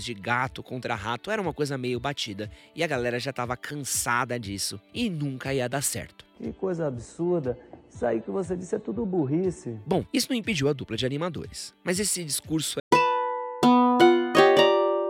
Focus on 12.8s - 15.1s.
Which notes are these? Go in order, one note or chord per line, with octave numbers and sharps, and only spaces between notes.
B4 A5
B3
F4 F#5
G4 C#5 D#5
D5 A#5